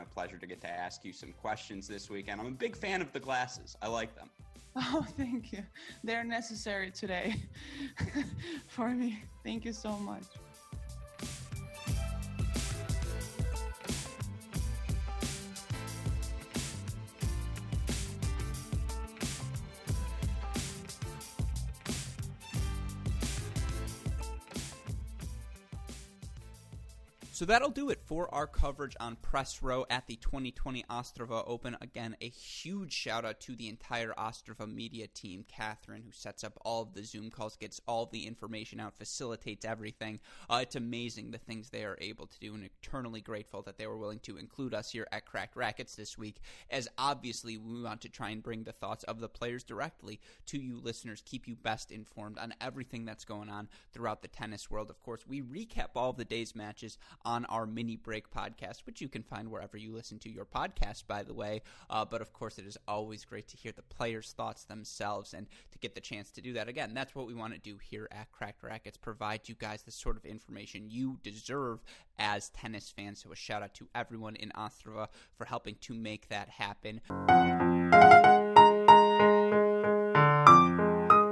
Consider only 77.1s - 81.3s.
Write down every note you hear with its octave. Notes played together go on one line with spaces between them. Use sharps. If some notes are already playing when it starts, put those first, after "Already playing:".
Already playing: F#1
F2 F#5
F2
G#3 F5
F#5
F5
G#3 F#5
G#3 A#5
G#3 A#5
G#3
G#3
G#3
D3
F2 D6
G#3
G#3 D#6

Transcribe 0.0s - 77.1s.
pleasure to get to ask you some questions this weekend. I'm a big fan of the glasses. I like them. Oh, thank you. They're necessary today for me. Thank you so much. So that'll do it for our coverage on Press Row at the 2020 Ostrava Open. Again, a huge shout out to the entire Ostrava media team. Catherine, who sets up all of the Zoom calls, gets all the information out, facilitates everything. Uh, it's amazing the things they are able to do, and eternally grateful that they were willing to include us here at Cracked Racquets this week. As obviously, we want to try and bring the thoughts of the players directly to you listeners, keep you best informed on everything that's going on throughout the tennis world. Of course, we recap all of the day's matches on our mini break podcast, which you can find wherever you listen to your podcast, by the way. Uh, but of course, it is always great to hear the players' thoughts themselves and to get the chance to do that. Again, that's what we want to do here at Cracked Racquets provide you guys the sort of information you deserve as tennis fans. So, a shout out to everyone in Ostrava for helping to make that happen.